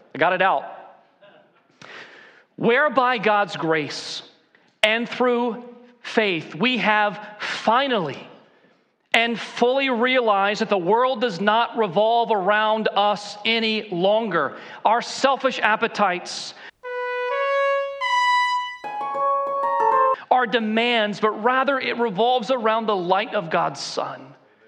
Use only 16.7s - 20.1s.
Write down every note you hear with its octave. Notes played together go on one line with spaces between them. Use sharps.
B4
C#5
B5
G#5
C#6
C#5
C#6
A#5
A4
C5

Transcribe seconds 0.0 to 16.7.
I got it out. Whereby God's grace and through faith we have finally and fully realize that the world does not revolve around us any longer. Our selfish appetites,